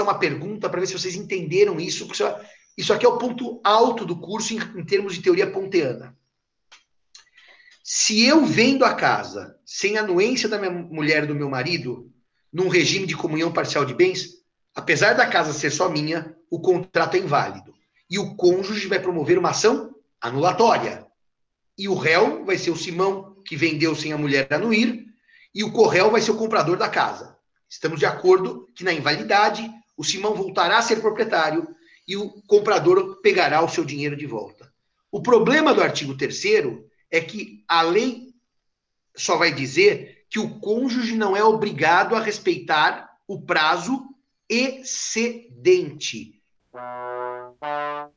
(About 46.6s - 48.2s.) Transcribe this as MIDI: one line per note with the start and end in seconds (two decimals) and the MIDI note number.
46.75 47.46 47
47.62 48.00 50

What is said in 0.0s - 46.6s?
uma pergunta para ver se vocês entenderam isso, porque isso aqui é o ponto alto do curso em, em termos de teoria ponteana. Se eu vendo a casa sem anuência da minha mulher e do meu marido, num regime de comunhão parcial de bens, apesar da casa ser só minha, o contrato é inválido. E o cônjuge vai promover uma ação anulatória. E o réu vai ser o Simão, que vendeu sem a mulher anuir, e o corréu vai ser o comprador da casa. Estamos de acordo que na invalidade, o Simão voltará a ser proprietário e o comprador pegará o seu dinheiro de volta. O problema do artigo 3 é que a lei só vai dizer que o cônjuge não é obrigado a respeitar o prazo excedente